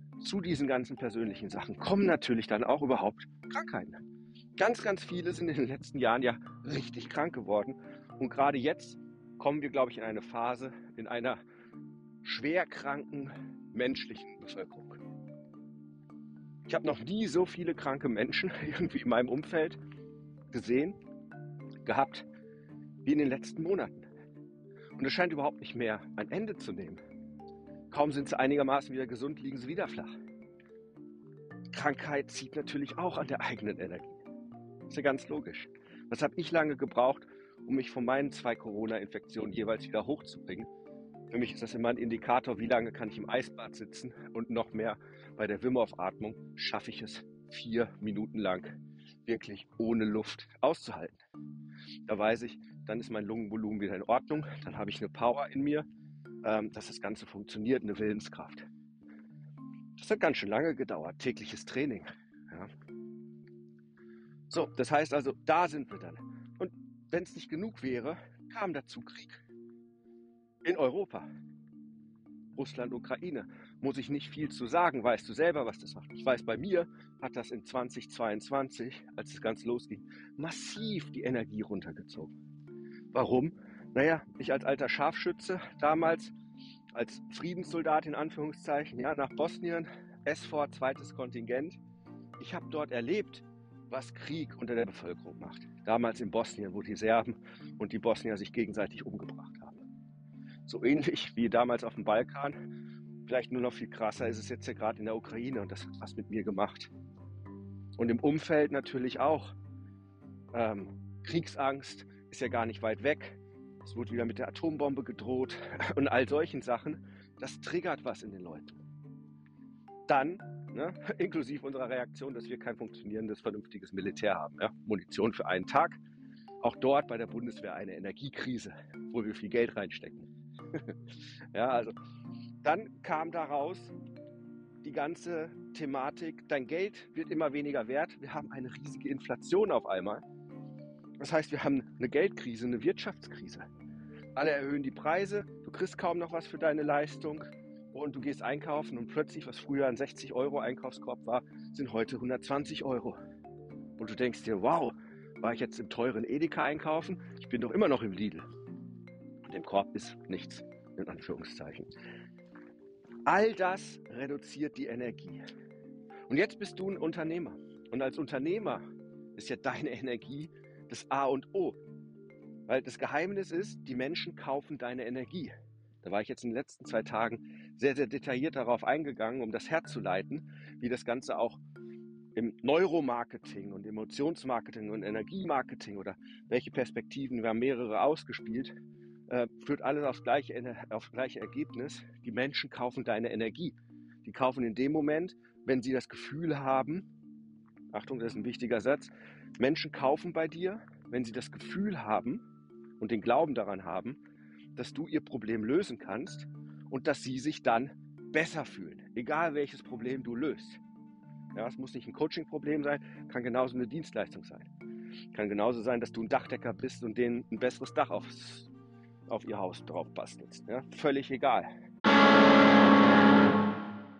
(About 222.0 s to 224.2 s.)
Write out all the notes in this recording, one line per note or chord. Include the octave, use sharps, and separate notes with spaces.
G#2 A3 C#4 D4